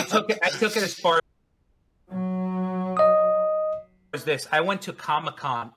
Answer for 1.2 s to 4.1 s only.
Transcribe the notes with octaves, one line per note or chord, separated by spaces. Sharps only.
F#3
D#5 D#6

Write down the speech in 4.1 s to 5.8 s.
as this. I went to Comic Con